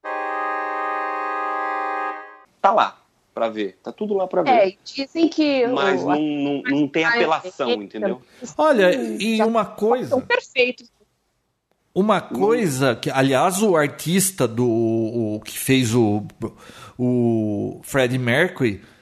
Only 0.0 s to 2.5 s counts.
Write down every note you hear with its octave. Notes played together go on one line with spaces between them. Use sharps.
D#4 G4 G#4 C5 C#5 D#5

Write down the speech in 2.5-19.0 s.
tá lá para ver. Tá tudo lá para ver. É, dizem que. Mas o, não, não, não tem apelação, entendeu? Olha, e uma coisa. São perfeitos. Uma coisa que, aliás, o artista do o, que fez o, o Freddie Mercury,